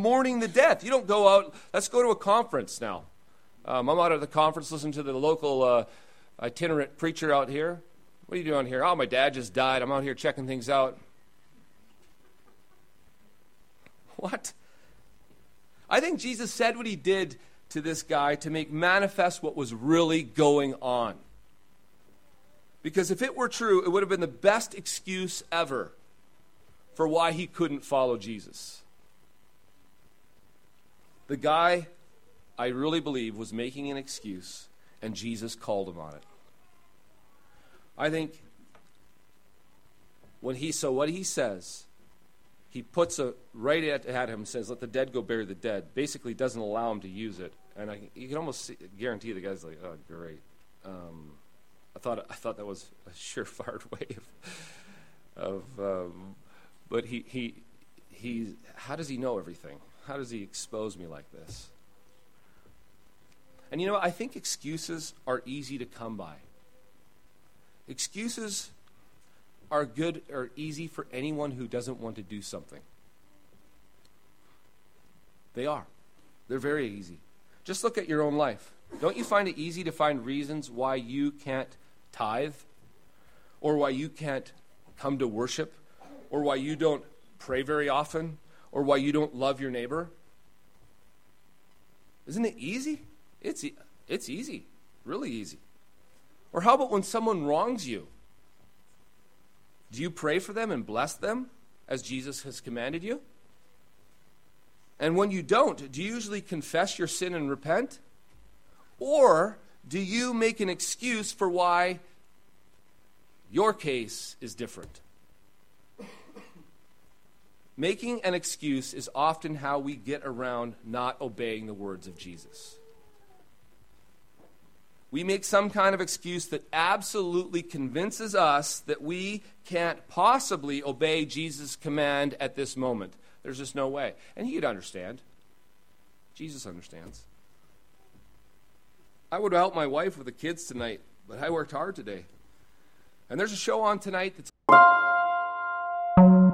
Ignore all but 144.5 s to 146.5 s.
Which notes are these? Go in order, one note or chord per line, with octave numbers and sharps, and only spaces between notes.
F5 C6
F#3